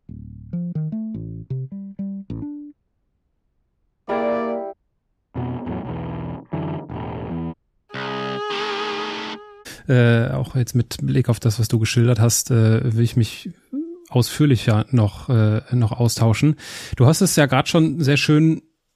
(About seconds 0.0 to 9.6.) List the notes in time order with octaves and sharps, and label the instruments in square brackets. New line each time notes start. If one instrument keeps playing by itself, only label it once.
[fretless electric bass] D1
F3
D#3
A3
A1
C3
G3
G3
A1
D4
[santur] G3 G4 [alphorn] A#3 [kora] E4 G#4 F5 [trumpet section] D5
[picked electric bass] F2 B2 B3
E2 A2 F#3
B1 E2
F#2 D3 E3
E1 A1
E2
[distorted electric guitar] C2 [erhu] G#4
[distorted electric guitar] A2 D#3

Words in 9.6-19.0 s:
Äh, auch jetzt mit Blick auf das, was du geschildert hast, äh, will ich mich ausführlicher noch, äh, noch austauschen. Du hast es ja gerade schon sehr schön